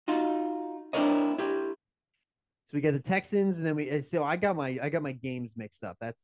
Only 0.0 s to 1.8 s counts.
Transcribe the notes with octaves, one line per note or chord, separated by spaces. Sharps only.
D#4 F4 F#4
C4 D4 E4 A#4 C#5 D#5
E4 G4